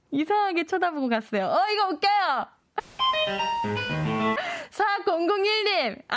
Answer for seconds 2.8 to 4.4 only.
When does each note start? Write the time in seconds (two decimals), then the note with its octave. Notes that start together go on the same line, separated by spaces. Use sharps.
3.00 C6
3.13 D#5
3.27 G3
3.39 A#5
3.64 G#2
3.77 B4
3.90 D#2
4.05 A2
4.20 A3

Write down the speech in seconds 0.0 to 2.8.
이상하게 쳐다보고 갔어요. 어, 이거 웃겨요!